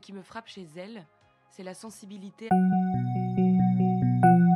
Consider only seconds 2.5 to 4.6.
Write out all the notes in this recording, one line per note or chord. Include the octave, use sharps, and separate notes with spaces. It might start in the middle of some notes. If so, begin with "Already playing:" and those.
F#3 F#5
F#3
B2
F#3
F#3
B2
F#3
B2
F3 F#5